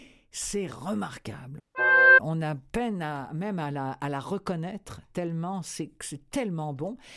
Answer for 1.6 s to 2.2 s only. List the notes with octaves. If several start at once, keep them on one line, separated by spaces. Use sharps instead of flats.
B2 C5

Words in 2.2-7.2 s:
On a peine à, même à la, reconnaître tellement c'est c'est tellement bon.